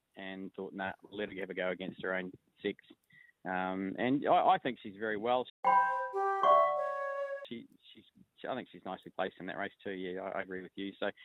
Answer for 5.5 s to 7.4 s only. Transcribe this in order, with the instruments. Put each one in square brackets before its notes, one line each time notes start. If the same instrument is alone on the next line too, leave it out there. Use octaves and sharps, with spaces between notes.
[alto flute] C5 [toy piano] G5 B5
[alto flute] G4
[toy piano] D5 F#5 C#6 [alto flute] E5
[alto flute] C#5